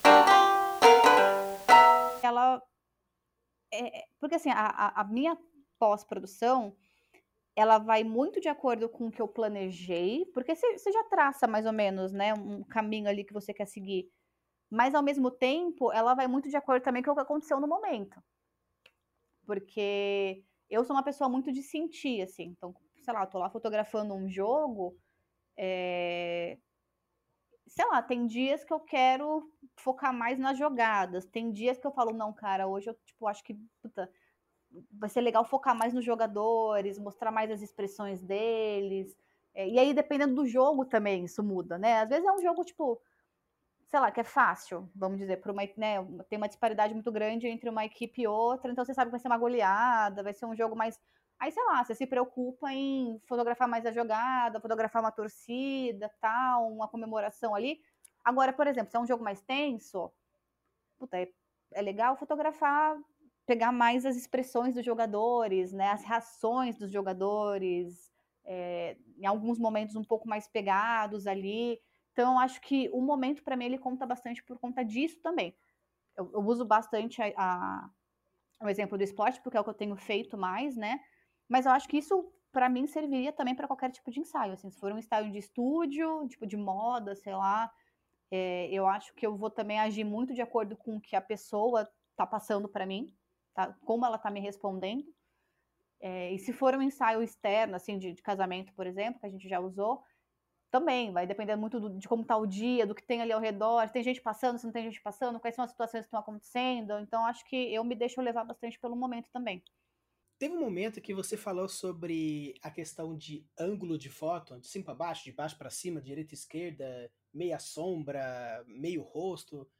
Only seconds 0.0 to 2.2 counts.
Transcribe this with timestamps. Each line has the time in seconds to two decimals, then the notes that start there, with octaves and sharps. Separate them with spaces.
0.05 G3 A#3 D4 F#4
0.27 F4 G4
0.82 A3 B3 A#4 F5
1.04 D3 B4
1.17 G3
1.69 B3 E5 A#5